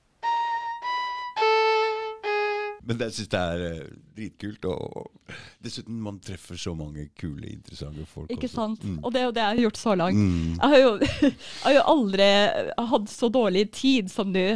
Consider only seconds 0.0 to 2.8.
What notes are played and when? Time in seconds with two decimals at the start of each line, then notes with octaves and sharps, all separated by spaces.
0.24 A#5
0.83 B5
1.37 A4
2.24 G#4